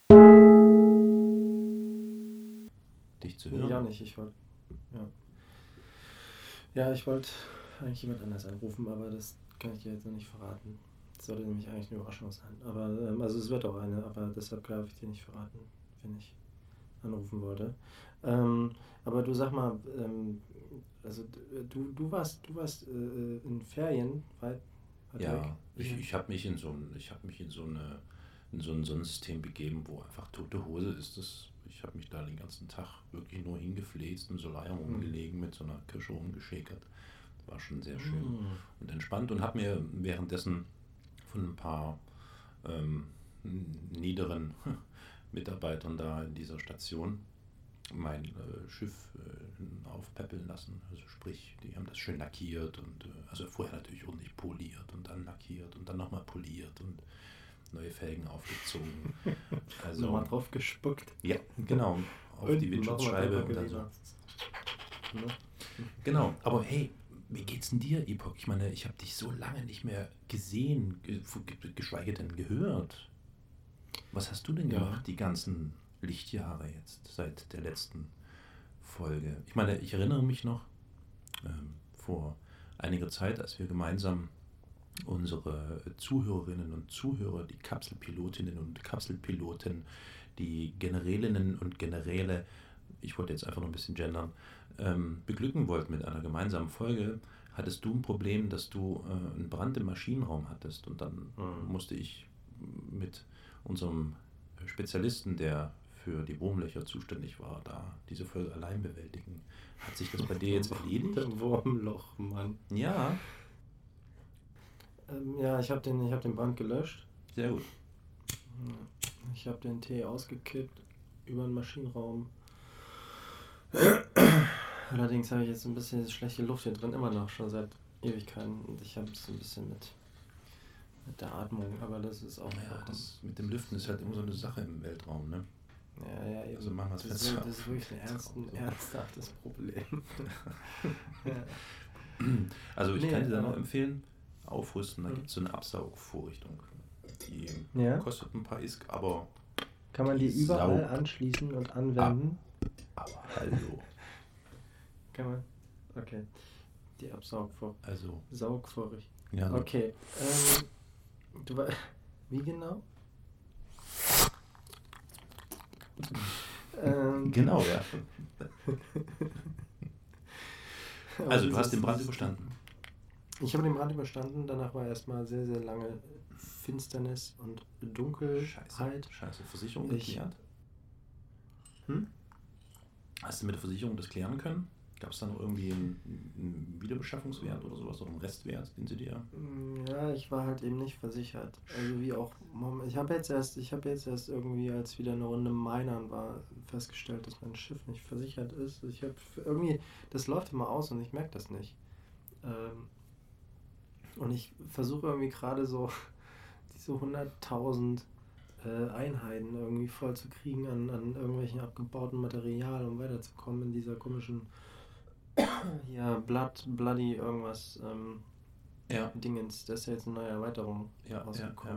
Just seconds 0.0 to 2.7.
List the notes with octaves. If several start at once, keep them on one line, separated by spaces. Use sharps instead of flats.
A3 G#4 E5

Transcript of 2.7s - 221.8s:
dich zu hören. Ja, nicht, ich wollte. Ja. ja, ich wollte eigentlich jemand anders anrufen, aber das kann ich dir jetzt noch nicht verraten. Das sollte nämlich eigentlich eine Überraschung sein. Aber, ähm, also es wird auch eine, aber deshalb darf ich dir nicht verraten, wenn ich anrufen wollte. Ähm, aber du sag mal, ähm, also du, du warst, du warst äh, in Ferien weit, weit weg. Ja, ich, ich habe mich in so ein, ich habe mich in so eine, in so ein Sonnensystem begeben, wo einfach tote Hose ist. Das, ich habe mich da den ganzen Tag wirklich nur hingefläzt, im Solarium Mhm. rumgelegen, mit so einer Kirsche rumgeschäkert. War schon sehr schön. Mm. und entspannt und habe mir währenddessen von ein paar ähm, niederen Mitarbeitern da in dieser Station mein äh, Schiff äh, aufpäppeln lassen. Also sprich, die haben das schön lackiert und äh, also vorher natürlich ordentlich poliert und dann lackiert und dann nochmal poliert und neue Felgen aufgezogen. Also Nochmal drauf gespuckt. ja, genau, auf Und die Windschutzscheibe und dann so. Ne? Genau, aber hey, wie geht's denn dir, Epoch? Ich meine, ich habe dich so lange nicht mehr gesehen, ge- ge- geschweige denn gehört. Was hast du denn Ja. gemacht, die ganzen Lichtjahre jetzt, seit der letzten Folge? Ich meine, ich erinnere mich noch ähm, vor einiger Zeit, als wir gemeinsam unsere Zuhörerinnen und Zuhörer, die Kapselpilotinnen und Kapselpiloten, die Generälinnen und Generäle, ich wollte jetzt einfach noch ein bisschen gendern, ähm, beglücken wollten mit einer gemeinsamen Folge, hattest du ein Problem, dass du äh, einen Brand im Maschinenraum hattest und dann Mhm. musste ich mit unserem Spezialisten, der für die Wurmlöcher zuständig war, da diese Folge allein bewältigen. Hat sich das bei dir jetzt erledigt? Der Wurmloch, Mann. Ja, Ähm, ja, ich habe den, ich hab den Brand gelöscht. sehr gut. Ich habe den Tee ausgekippt über den Maschinenraum. Allerdings habe ich jetzt ein bisschen schlechte Luft hier drin, immer noch, schon seit Ewigkeiten. Und ich habe es ein bisschen mit, mit der Atmung, aber das ist auch Ja, das mit dem Lüften ist halt immer so eine Sache im Weltraum, ne? Ja, ja, eben. Also machen wir das das, Fenster ist, das ist wirklich ein, ernst, ein ernsthaftes Problem. ja. Also ich Nee, kann dir da noch aber- empfehlen, aufrüsten, da Mhm. gibt es so eine Absaugvorrichtung. Die Ja. kostet ein paar Isk, aber, Kann man die Die überall anschließen und anwenden? Aber hallo. Kann man. Okay. Die Absaugvor. Also, Saugvorrichtung. ja, Okay. Ähm, du, wei- wie genau? ähm, genau, ja. Also du hast den Brand überstanden. Ich habe den Brand überstanden. Danach war erstmal sehr, sehr lange Finsternis und Dunkelheit. Scheiße, scheiße. Versicherung Ich- geklärt? Hm? Hast du mit der Versicherung das klären können? Gab es da noch irgendwie einen, einen Wiederbeschaffungswert oder sowas oder einen Restwert, den sie dir... Mm, Ja, ich war halt eben nicht versichert. Also wie auch, ich habe jetzt erst, ich habe jetzt erst irgendwie, als wieder eine Runde Minern war, festgestellt, dass mein Schiff nicht versichert ist. Ich habe irgendwie, das läuft immer aus und ich merke das nicht. Ähm, und ich versuche irgendwie gerade so diese 100.000 äh, Einheiten irgendwie voll zu kriegen an, an irgendwelchen abgebauten Material, um weiterzukommen in dieser komischen hier Blood, Bloody irgendwas. Ähm, Ja, Dingens, das ist ja jetzt eine neue Erweiterung ja, ja, rausgekommen.